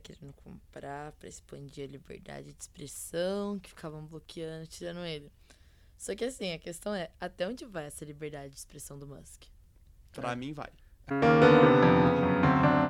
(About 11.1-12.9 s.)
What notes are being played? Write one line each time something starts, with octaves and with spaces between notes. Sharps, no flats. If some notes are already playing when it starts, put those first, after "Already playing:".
Already playing: C#3
D#2 A#3
D3 B3
C3
F2
C#3
F#2
D2 C4
D2 D4